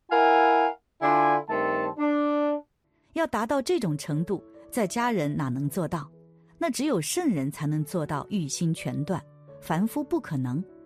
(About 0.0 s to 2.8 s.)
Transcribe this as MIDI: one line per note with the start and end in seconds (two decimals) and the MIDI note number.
0.11 0.68 64
0.11 0.68 70
0.11 0.68 77
0.11 0.68 78
0.11 0.68 80
1.02 1.37 50
1.02 1.37 62
1.02 1.37 64
1.02 1.37 65
1.02 1.37 80
1.49 1.88 43
1.49 1.88 51
1.49 1.88 57
1.49 1.88 60
1.49 1.88 81
1.98 2.54 62